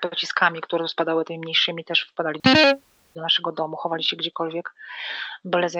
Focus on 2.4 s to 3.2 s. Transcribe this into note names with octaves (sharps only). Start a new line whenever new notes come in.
C4
D#4
C#4